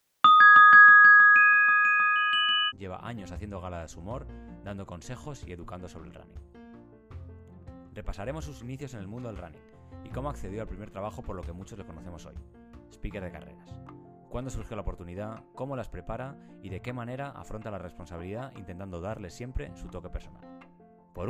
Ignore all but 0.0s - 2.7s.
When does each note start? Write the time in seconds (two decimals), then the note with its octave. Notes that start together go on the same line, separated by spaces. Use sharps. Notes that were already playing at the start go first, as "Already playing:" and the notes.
0.24 D#6
0.40 G#6
0.56 D#6
0.73 G#6
0.88 D#6
1.05 G#6
1.20 D#6
1.36 D#7
1.53 D#6
1.68 D#6
1.85 D#7
2.00 D#6
2.16 F#7
2.33 F#7
2.49 F#7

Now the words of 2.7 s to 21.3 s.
lleva años haciendo gala de su humor, dando consejos y educando sobre el running. Repasaremos sus inicios en el mundo del running y cómo accedió al primer trabajo por lo que muchos le conocemos hoy, speaker de carreras. Cuándo surgió la oportunidad, cómo las prepara y de qué manera afronta la responsabilidad intentando darle siempre su toque personal. Por